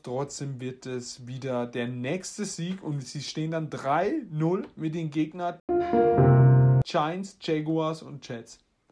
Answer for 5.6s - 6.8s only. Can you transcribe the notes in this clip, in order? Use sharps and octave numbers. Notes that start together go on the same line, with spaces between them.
F4
A#3
C3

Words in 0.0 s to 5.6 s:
Trotzdem wird es wieder der nächste Sieg und sie stehen dann 3-0 mit den Gegnern